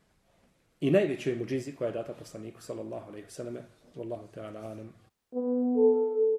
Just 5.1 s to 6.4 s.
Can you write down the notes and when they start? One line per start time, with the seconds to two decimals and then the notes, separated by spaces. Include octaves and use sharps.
5.34 B3
5.76 A4